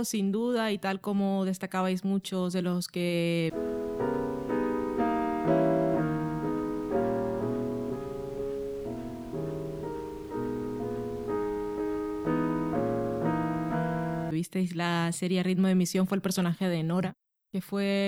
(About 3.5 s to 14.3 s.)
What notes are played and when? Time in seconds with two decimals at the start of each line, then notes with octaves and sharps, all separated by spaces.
3.51 G#3 B3 E4
3.99 C#3 G#3 B3 G4 A#4
4.49 G3 B3 D#4 G#4
4.97 G3 A#3 D#4
5.45 E3 G3 A#3 C#4 E4
5.93 D#3 A#3 D#4 A#4
6.43 G#3 B3 D#4
6.90 A#2 G3 A#3 C#4 G4
7.39 B2 G#3 C#4 E4 G#4
7.88 C#3 G3 C#4 G#4
8.36 G#3 C#4 G#4
8.85 B2 A#3 E4
9.33 D#3 G3 C#4 E4 G#4
9.82 G#3 D#4 G4 A#4
10.30 B2 G#3 D#4 A#4
10.79 A#2 G#3 B3
11.28 G#3 D#4 G#4
11.76 G#3 D#4 G#4
12.24 E3 G#3 B3 D#4
12.73 A#2 G#3 C#4
13.21 E3 A#3 D#4
13.70 E3 A#3 E4